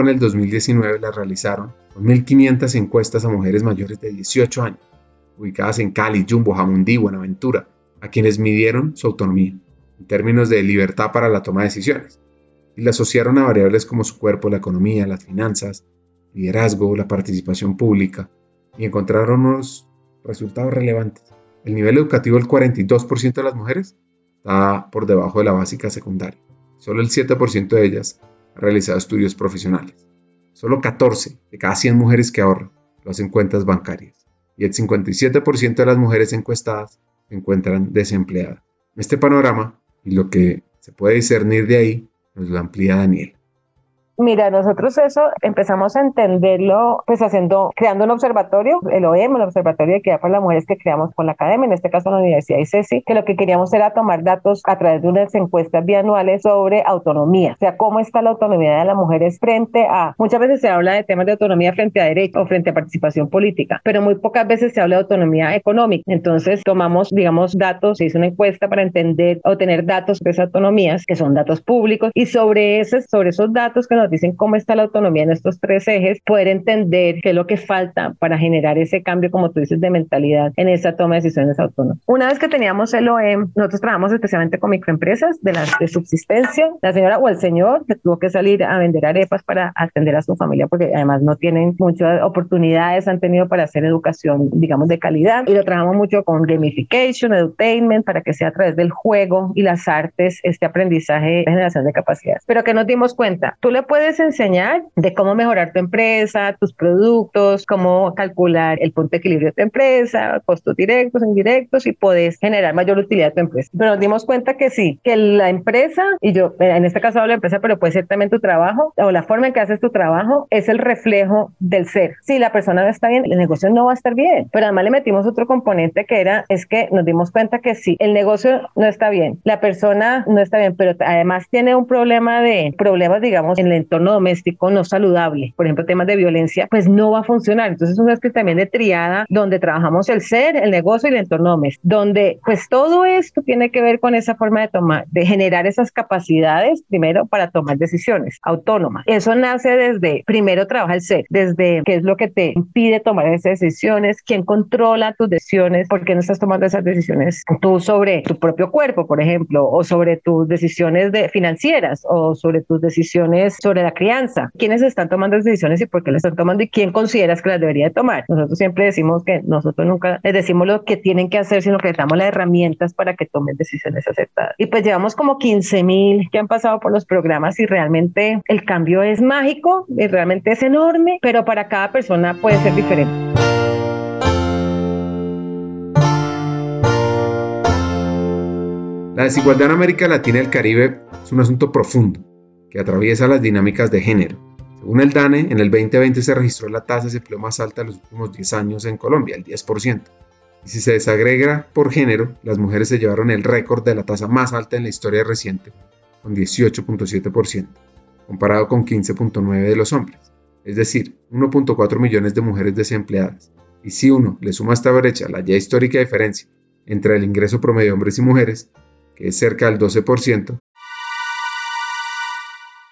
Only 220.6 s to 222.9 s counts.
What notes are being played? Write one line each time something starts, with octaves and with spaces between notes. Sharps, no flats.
A#5 B5 D6 F#6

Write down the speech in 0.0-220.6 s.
en el 2019 la realizaron con 1.500 encuestas a mujeres mayores de 18 años, ubicadas en Cali, Jumbo, Jamundí, Buenaventura, a quienes midieron su autonomía, en términos de libertad para la toma de decisiones y la asociaron a variables como su cuerpo, la economía, las finanzas, liderazgo, la participación pública, y encontraron unos resultados relevantes. El nivel educativo del 42% de las mujeres está por debajo de la básica secundaria. Solo el 7% de ellas ha realizado estudios profesionales. Solo 14 de cada 100 mujeres que ahorran lo hacen cuentas bancarias. Y el 57% de las mujeres encuestadas se encuentran desempleadas. Este panorama y lo que se puede discernir de ahí nos lo amplía Daniel. Mira, nosotros eso empezamos a entenderlo pues haciendo, creando un observatorio, el OEM, el Observatorio de Equidad para las Mujeres que creamos con la academia, en este caso la Universidad ICESI, que lo que queríamos era tomar datos a través de unas encuestas bianuales sobre autonomía, o sea, cómo está la autonomía de las mujeres frente a, muchas veces se habla de temas de autonomía frente a derecho o frente a participación política, pero muy pocas veces se habla de autonomía económica. Entonces tomamos, digamos, datos, se hizo una encuesta para entender o tener datos sobre esas autonomías, que son datos públicos, y sobre, ese, sobre esos datos que nos dicen cómo está la autonomía en estos tres ejes, poder entender qué es lo que falta para generar ese cambio, como tú dices, de mentalidad en esa toma de decisiones autónomas. Una vez que teníamos el OEM, nosotros trabajamos especialmente con microempresas de de subsistencia. La señora o el señor que tuvo que salir a vender arepas para atender a su familia, porque además no tienen muchas oportunidades, han tenido para hacer educación, digamos, de calidad. Y lo trabajamos mucho con gamification, edutainment, para que sea a través del juego y las artes este aprendizaje generación de capacidades. Pero que nos dimos cuenta, tú le puedes puedes enseñar de cómo mejorar tu empresa, tus productos, cómo calcular el punto de equilibrio de tu empresa, costos directos, indirectos y puedes generar mayor utilidad de tu empresa. Pero nos dimos cuenta que sí, que la empresa, y yo en este caso hablo de empresa, pero puede ser también tu trabajo o la forma en que haces tu trabajo, es el reflejo del ser. Si la persona no está bien, el negocio no va a estar bien. Pero además le metimos otro componente que era, es que nos dimos cuenta que sí, el negocio no está bien, la persona no está bien, pero además tiene un problema de problemas, digamos, en el entorno doméstico no saludable, por ejemplo, temas de violencia, pues no va a funcionar. Entonces, es que también de triada donde trabajamos el ser, el negocio y el entorno doméstico, donde pues todo esto tiene que ver con esa forma de tomar, de generar esas capacidades, primero, para tomar decisiones autónomas. Eso nace desde, primero trabaja el ser, desde qué es lo que te impide tomar esas decisiones, quién controla tus decisiones, por qué no estás tomando esas decisiones tú sobre tu propio cuerpo, por ejemplo, o sobre tus decisiones de financieras, o sobre tus decisiones sobre la crianza. ¿Quiénes están tomando esas decisiones y por qué las están tomando y quién consideras que las debería tomar? Nosotros siempre decimos que nosotros nunca les decimos lo que tienen que hacer, sino que les damos las herramientas para que tomen decisiones aceptadas. Y pues llevamos como 15 mil que han pasado por los programas y realmente el cambio es mágico y realmente es enorme, pero para cada persona puede ser diferente. La desigualdad en América Latina y el Caribe es un asunto profundo que atraviesa las dinámicas de género. Según el DANE, en el 2020 se registró la tasa de desempleo más alta de los últimos 10 años en Colombia, el 10%. Y si se desagrega por género, las mujeres se llevaron el récord de la tasa más alta en la historia reciente, con 18.7%, comparado con 15.9% de los hombres, es decir, 1.4 millones de mujeres desempleadas. Y si uno le suma a esta brecha la ya histórica diferencia entre el ingreso promedio de hombres y mujeres, que es cerca del 12%,